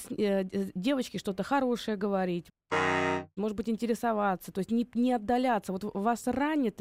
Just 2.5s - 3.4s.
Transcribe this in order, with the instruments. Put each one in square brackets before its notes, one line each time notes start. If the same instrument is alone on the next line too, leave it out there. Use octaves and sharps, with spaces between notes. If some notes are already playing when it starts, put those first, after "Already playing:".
[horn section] F#2 D#3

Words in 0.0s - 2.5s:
э, девочке что-то хорошее говорить,